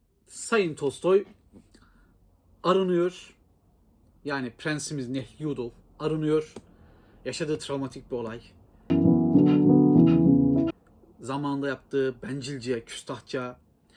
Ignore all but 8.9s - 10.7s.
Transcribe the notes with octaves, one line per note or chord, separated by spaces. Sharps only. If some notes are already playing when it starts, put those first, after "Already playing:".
Already playing: F#2 E3 B3 E4
F#2 E3 B3 E4
D3 F#3 B3
D3 F#3 B3
E2 C#3 E3
E2 C#3 E3
E4